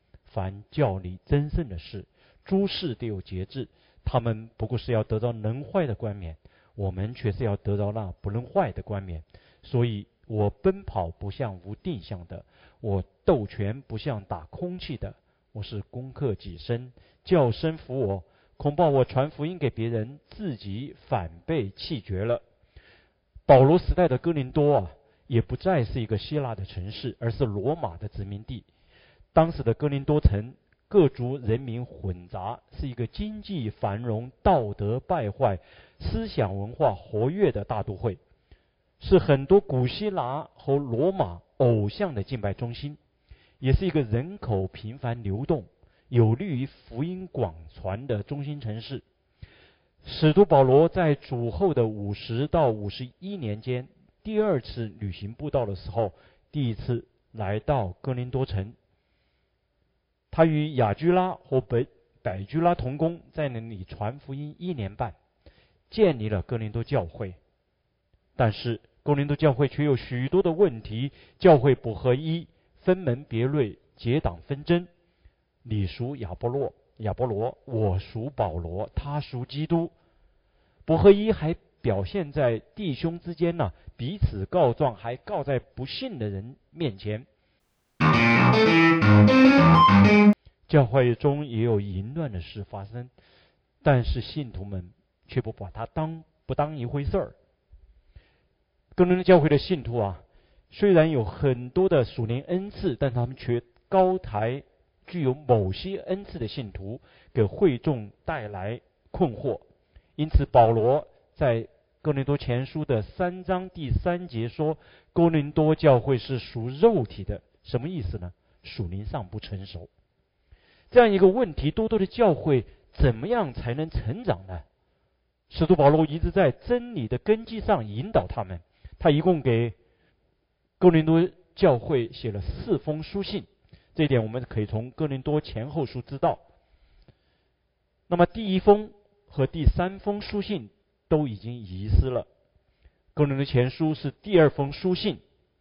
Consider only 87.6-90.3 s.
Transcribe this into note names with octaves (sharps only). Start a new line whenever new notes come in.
D#2
A#2
B1
A3
E3
G#2
C4
C#4
E2
C6
G2
G#3